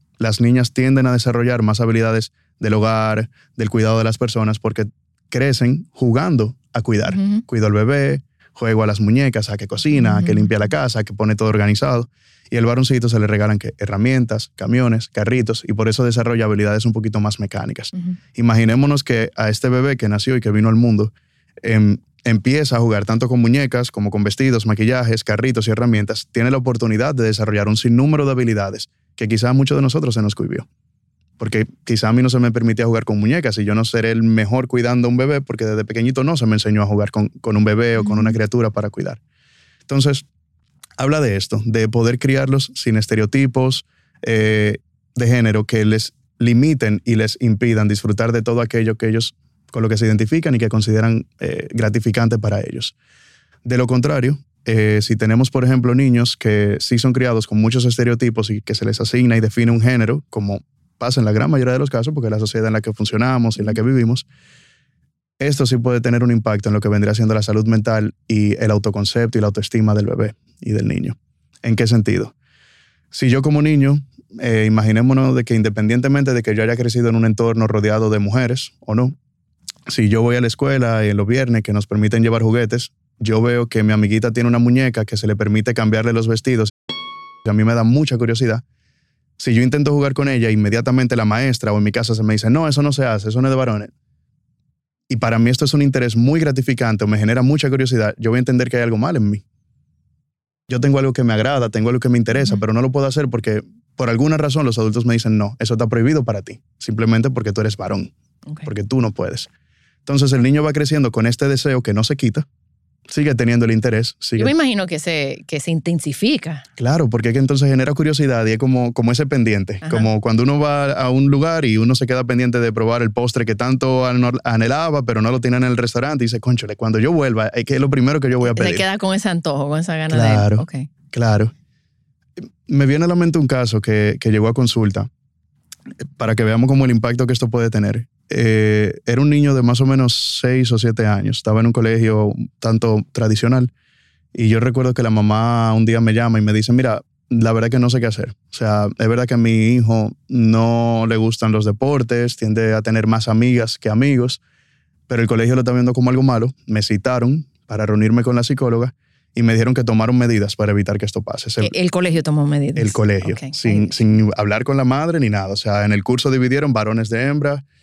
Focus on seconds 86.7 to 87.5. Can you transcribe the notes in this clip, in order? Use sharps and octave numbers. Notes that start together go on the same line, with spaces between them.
C#6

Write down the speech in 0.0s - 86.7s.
las niñas tienden a desarrollar más habilidades del hogar, del cuidado de las personas, porque crecen jugando a cuidar. Cuido al bebé, juego a las muñecas, a que cocina, a que limpia la casa, a que pone todo organizado. Y al varoncito se le regalan que herramientas, camiones, carritos, y por eso desarrolla habilidades un poquito más mecánicas. Imaginémonos que a este bebé que nació y que vino al mundo, em, empieza a jugar tanto con muñecas como con vestidos, maquillajes, carritos y herramientas, tiene la oportunidad de desarrollar un sinnúmero de habilidades que quizá a muchos de nosotros se nos cuivió porque quizá a mí no se me permitía jugar con muñecas y yo no seré el mejor cuidando a un bebé porque desde pequeñito no se me enseñó a jugar con, un bebé o con una criatura para cuidar. Entonces, habla de esto, de poder criarlos sin estereotipos eh, de género que les limiten y les impidan disfrutar de todo aquello que ellos con lo que se identifican y que consideran eh, gratificante para ellos. De lo contrario, eh, si tenemos, por ejemplo, niños que sí son criados con muchos estereotipos y que se les asigna y define un género, como pasa en la gran mayoría de los casos, porque la sociedad en la que funcionamos y en la que vivimos, esto sí puede tener un impacto en lo que vendría siendo la salud mental y el autoconcepto y la autoestima del bebé y del niño. ¿En qué sentido? Si yo como niño, eh, imaginémonos de que independientemente de que yo haya crecido en un entorno rodeado de mujeres o no, si yo voy a la escuela y en los viernes que nos permiten llevar juguetes, yo veo que mi amiguita tiene una muñeca que se le permite cambiarle los vestidos